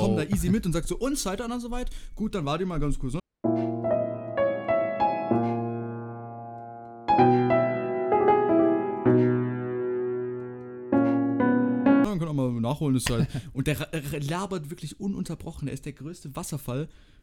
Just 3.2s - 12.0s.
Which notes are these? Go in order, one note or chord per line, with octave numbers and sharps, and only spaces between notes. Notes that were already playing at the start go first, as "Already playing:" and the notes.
A#2 E4
E5
D#5
C#5
E5
G#5
A#2
G#5
B2 G5
E5
G#4
G4
G#4
E4
G4
B2 D#4
A#2 C#4
B3
C#4